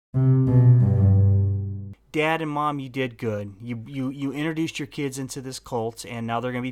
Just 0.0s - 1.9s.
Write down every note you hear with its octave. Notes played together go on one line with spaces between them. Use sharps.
C3
B2
G2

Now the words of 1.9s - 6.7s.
Dad and Mom, you did good. You you you introduced your kids into this cult, and now they're going to be